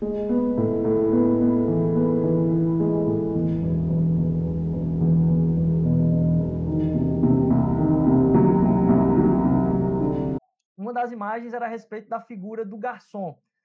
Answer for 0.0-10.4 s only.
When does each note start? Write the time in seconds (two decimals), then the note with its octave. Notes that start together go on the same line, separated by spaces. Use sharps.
0.02 G#3
0.29 B3
0.57 A2
0.85 A2
1.12 B3
1.41 B3
1.68 E3
1.95 B3
2.24 E3
2.51 E3
2.80 G#3
3.07 A2
3.35 E2
3.62 E1
3.89 E1
4.17 E2
4.46 E1
4.73 E1
5.01 E2
5.29 E2
5.57 E1
5.84 B2
6.12 E1
6.40 E1
6.67 D#3
6.94 C3
7.23 C3
7.50 C2
7.78 D#3
8.06 C3
8.34 F#3
8.62 C2
8.89 C2
9.17 F#3
9.45 C3
9.72 C2
10.01 D3